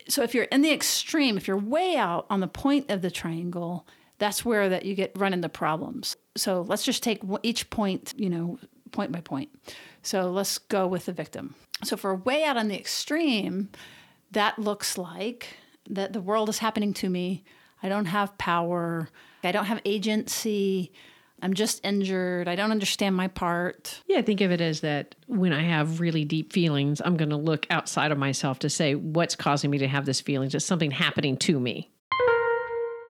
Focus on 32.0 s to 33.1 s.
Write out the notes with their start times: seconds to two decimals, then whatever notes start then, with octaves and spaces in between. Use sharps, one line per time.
32.12 C6
32.20 B4
32.28 A#4